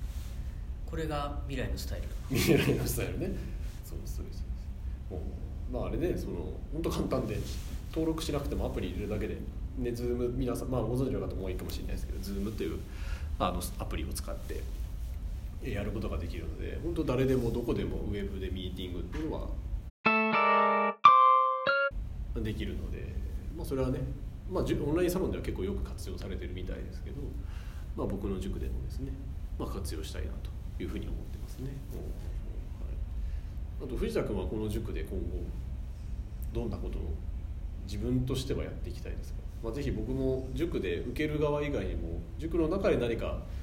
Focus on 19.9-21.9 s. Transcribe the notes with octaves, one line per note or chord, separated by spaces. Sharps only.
A3 A4 E5
G#3 A4 A#4 D5 E5
C5 C6 D6
C#5 F6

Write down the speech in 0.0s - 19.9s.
これが未来のスタイル。だ未来のスタイルね。そうですそうです。もうまああれねその本当簡単で登録しなくてもアプリ入れるだけでねズーム皆さんまあご存知の方も多いかもしれないですけどズームっていうあのアプリを使ってえやることができるので本当誰でもどこでもウェブでミーティングっていうのは